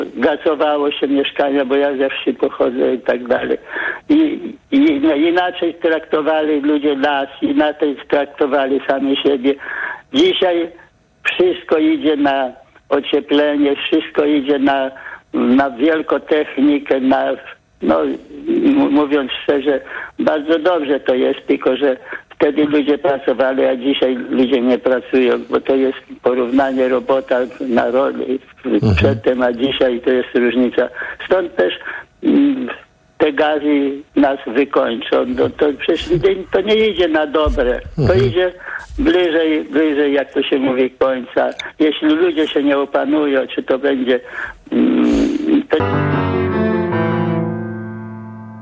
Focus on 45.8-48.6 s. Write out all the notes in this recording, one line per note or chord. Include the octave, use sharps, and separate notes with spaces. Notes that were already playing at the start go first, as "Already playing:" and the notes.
Already playing: G2 B3 G#4
D3
F#2 A#3
F#3
F3 A3
F3
A2 E3
F3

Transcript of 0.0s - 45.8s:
gasowało się mieszkania, bo ja ze wsi pochodzę i tak dalej. I, i inaczej traktowali ludzie las, inaczej traktowali sami siebie. Dzisiaj wszystko idzie na ocieplenie, wszystko idzie na, na wielkotechnikę, na, no mówiąc szczerze, bardzo dobrze to jest, tylko że wtedy ludzie pracowali, a dzisiaj ludzie nie pracują, bo to jest porównanie robota na rolę przedtem, a dzisiaj to jest różnica. Stąd też mm, te gazy nas wykończą. No, to przecież to nie idzie na dobre. To idzie bliżej, bliżej, jak to się mówi, końca. Jeśli ludzie się nie opanują, czy to będzie... To